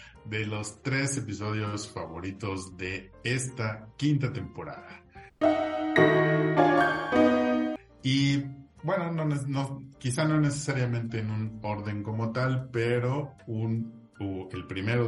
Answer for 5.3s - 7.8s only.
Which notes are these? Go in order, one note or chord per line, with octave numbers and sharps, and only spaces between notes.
D#4 E5 F#5
D#3 D#4 E4 F#4 A4 A#6
D4 F4 C#5 G#5
C#6 G6
B3 D#4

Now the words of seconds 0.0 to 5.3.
de los tres episodios favoritos de esta quinta temporada.